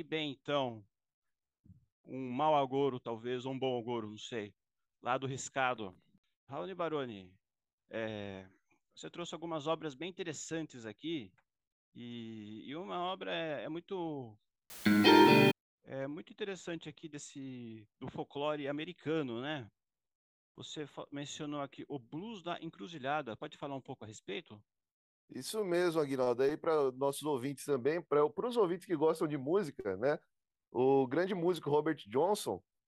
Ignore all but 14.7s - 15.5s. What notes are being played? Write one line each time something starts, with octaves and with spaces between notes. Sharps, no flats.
G#2
B3 D#4 F4 G4 A4 A#4
B2 D3 G3 A3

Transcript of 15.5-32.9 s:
é muito interessante aqui desse do folclore americano, né? Você mencionou aqui o blues da encruzilhada. Pode falar um pouco a respeito? Isso mesmo, Aguinaldo. Aí para nossos ouvintes também, para os ouvintes que gostam de música, né? O grande músico Robert Johnson